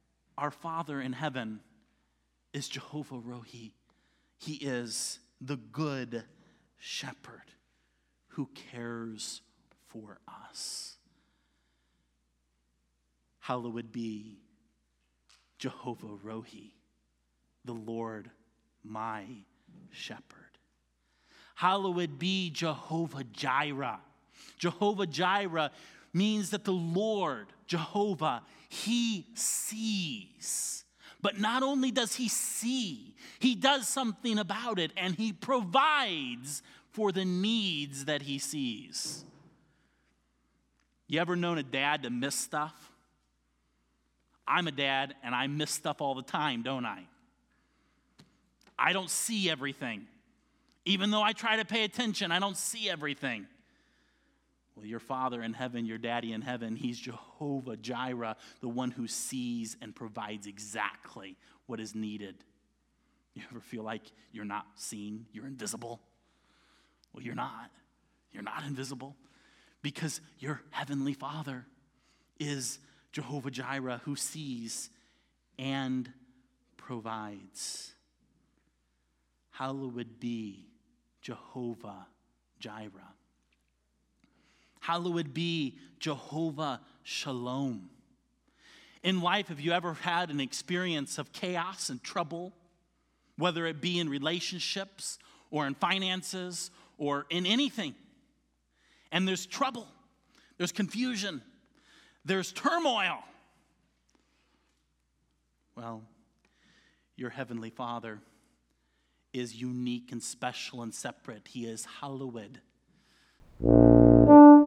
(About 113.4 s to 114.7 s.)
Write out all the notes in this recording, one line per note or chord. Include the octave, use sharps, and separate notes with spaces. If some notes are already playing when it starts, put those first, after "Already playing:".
A#1
D4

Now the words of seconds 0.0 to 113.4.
our Father in heaven is Jehovah Rohi. He is the good shepherd who cares for us. Hallowed be Jehovah Rohi, the Lord my shepherd. Hallowed be Jehovah Jireh. Jehovah Jireh means that the Lord, Jehovah, He sees. But not only does He see, He does something about it and He provides for the needs that He sees. You ever known a dad to miss stuff? I'm a dad and I miss stuff all the time, don't I? I don't see everything. Even though I try to pay attention, I don't see everything. Well, your Father in heaven, your daddy in heaven, he's Jehovah Jireh, the one who sees and provides exactly what is needed. You ever feel like you're not seen, you're invisible? Well, you're not. You're not invisible because your heavenly Father is Jehovah Jireh who sees and provides. Hallowed be Jehovah Jireh. Hallowed be Jehovah Shalom. In life, have you ever had an experience of chaos and trouble, whether it be in relationships or in finances or in anything? And there's trouble, there's confusion, there's turmoil. Well, your heavenly Father is unique and special and separate. He is hallowed